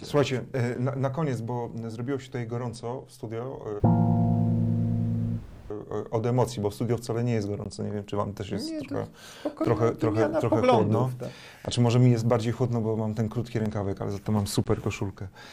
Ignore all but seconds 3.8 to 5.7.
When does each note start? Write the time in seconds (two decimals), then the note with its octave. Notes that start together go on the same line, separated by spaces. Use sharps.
3.83 A2 E3 F3 A#3